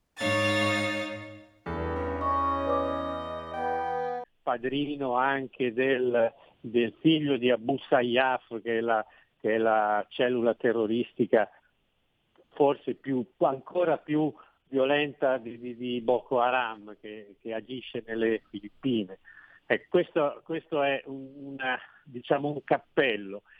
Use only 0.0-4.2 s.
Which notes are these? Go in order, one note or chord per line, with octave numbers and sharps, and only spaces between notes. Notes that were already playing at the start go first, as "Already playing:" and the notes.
G#2 D#4 C#5 F5 A6
E2 G2 A4
C#4
C#4 D#5 C#6
B4 D5 D6
B3 G5